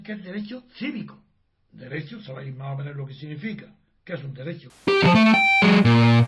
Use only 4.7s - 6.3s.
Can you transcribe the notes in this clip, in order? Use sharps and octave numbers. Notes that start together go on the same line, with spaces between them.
G4
E2 F3
A3
G5
F#3 G#3
A#2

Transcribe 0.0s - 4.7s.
que es derecho cívico. Derecho, sabéis más o menos lo que significa, que es un derecho